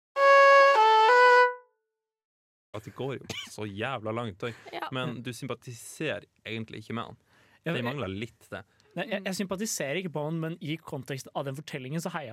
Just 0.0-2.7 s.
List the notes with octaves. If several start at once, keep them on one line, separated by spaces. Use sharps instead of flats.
C#5
A4
B4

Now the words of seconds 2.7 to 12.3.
At det går jo så jævla langt. Ja. Men du sympatiserer egentlig ikke med han. Ja, Det mangler litt, det. Nei, jeg, jeg sympatiserer ikke på han, men i kontekst av den fortellingen så heier